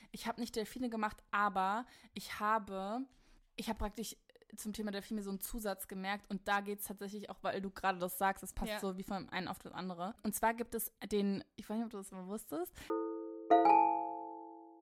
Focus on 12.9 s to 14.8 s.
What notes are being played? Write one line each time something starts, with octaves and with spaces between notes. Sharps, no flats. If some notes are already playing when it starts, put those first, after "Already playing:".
Already playing: E4 A4 C5
E4 A4 C5 F5
G#5
A5